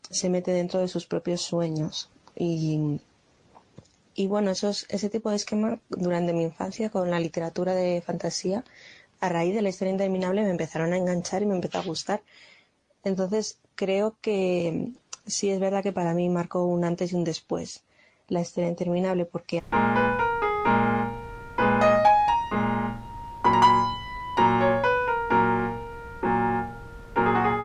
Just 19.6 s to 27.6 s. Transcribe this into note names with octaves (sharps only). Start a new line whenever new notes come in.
A#2 G#3 A#4
B4
A#4
G#4
A#2 G#3 A#4
A#2 G#3 B4
D#5
G#5
A#5
A#2 G#3
A#2 F#3 B5
A#5
B5
A#2 F#3 A#5
C#5
B4
A#4
A#2 F#3 A#4
A#2 F#3
A#2 F#3 A#4
G#4
F#4
G#4